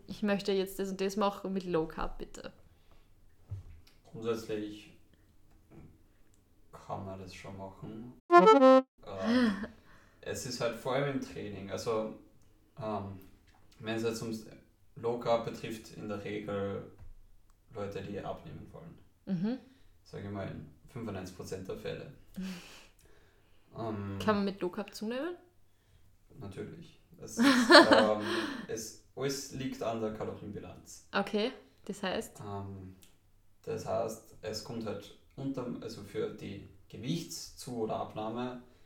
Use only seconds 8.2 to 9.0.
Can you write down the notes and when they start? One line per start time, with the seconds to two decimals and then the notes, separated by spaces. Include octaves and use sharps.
8.32 F4
8.39 F#3
8.46 A4
8.53 C#4
8.60 C4